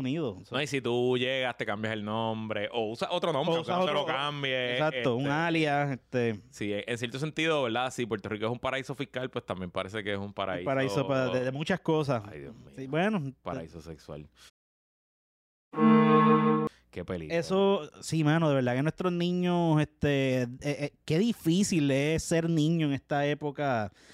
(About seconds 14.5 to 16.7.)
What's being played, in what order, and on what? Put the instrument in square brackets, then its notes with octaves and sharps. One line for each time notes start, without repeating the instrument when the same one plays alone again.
[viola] D#3 A3